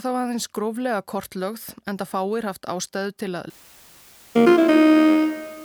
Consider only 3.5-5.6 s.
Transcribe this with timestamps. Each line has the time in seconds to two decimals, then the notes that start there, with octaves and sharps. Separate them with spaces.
4.35 A#3
4.46 F4
4.57 E4
4.68 D#4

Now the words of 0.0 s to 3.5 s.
þá aðeins gróflega kortlögð en það fáir haft ástæðu til að